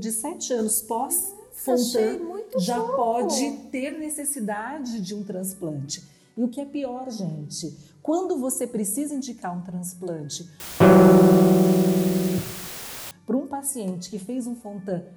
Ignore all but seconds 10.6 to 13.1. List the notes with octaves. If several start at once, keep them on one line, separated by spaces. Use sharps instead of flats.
E3 F#3 G3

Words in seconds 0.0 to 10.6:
de 7 anos pós Fontan já pouco. pode ter necessidade de um transplante. E o que é pior, gente, quando você precisa indicar um transplante